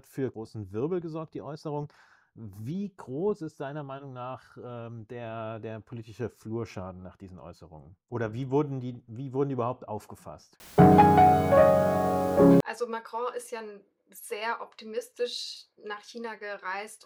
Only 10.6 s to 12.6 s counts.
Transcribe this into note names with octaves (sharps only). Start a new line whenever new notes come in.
F#2 D#3 G#3 F#5
G#5
F#5
C#5
D#5
C#3 F3 G#3 C#4 C#5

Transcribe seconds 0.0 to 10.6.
für großen Wirbel gesorgt, die Äußerung. Wie groß ist deiner Meinung nach ähm, der, der politische Flurschaden nach diesen Äußerungen? Oder wie wurden, die, wie wurden die überhaupt aufgefasst?